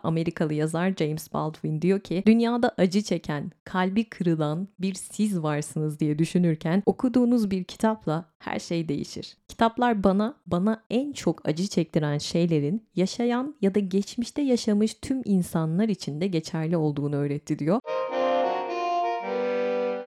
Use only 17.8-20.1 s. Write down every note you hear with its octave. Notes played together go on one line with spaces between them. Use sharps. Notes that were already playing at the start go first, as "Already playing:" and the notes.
A#4 C5 D#5
C4 D4 F4
F#4 A#4
F4
A#4
G3 B3